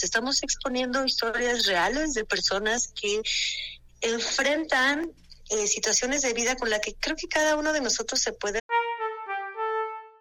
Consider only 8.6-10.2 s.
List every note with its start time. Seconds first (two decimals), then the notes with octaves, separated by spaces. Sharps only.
8.70 A#4
8.99 A4
9.28 G4
9.57 A4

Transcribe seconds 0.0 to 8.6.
Estamos exponiendo historias reales de personas que enfrentan eh, situaciones de vida con la que creo que cada uno de nosotros se puede